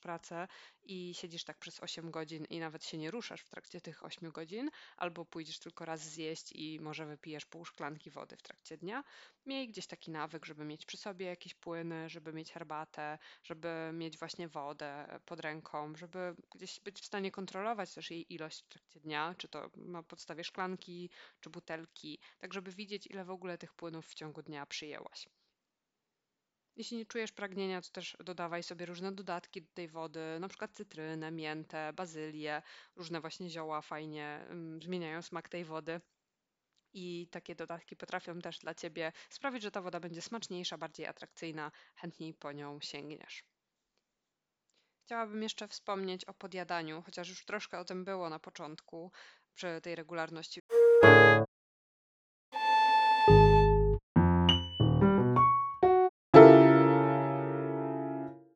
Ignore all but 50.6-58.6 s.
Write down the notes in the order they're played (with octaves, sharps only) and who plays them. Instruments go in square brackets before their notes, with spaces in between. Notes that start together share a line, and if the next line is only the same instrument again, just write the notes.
[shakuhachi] A#4
[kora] A2 D3 [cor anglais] G#4
[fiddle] A5
[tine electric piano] G#1 G#4
[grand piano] F2
F#7
D#1
G3
B2
C#6
F#4
[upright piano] C#3 E4 F4 G4 A4 A#4